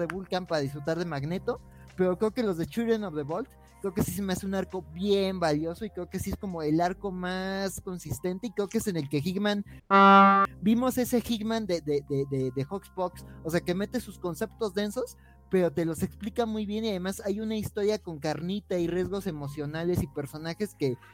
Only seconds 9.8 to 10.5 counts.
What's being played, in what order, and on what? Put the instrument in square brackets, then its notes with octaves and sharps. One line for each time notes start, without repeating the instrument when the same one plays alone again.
[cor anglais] G3